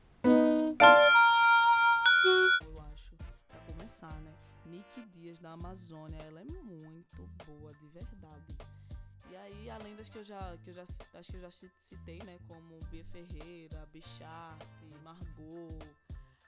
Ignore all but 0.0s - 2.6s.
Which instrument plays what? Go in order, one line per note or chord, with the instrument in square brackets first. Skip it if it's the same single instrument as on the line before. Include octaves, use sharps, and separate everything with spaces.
[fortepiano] B3 [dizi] D#4
[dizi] D5 [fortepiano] F5 A5 C6 [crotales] F6 D7
[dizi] A#5
[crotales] F#6
[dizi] F#4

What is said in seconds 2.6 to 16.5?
eu acho, pra começar, né? Nick Dias da Amazônia, ela é muito boa, de verdade. E aí, além das que eu já, que eu já acho que eu já ci- citei, né, como Bia Ferreira, Bicharte, Margot,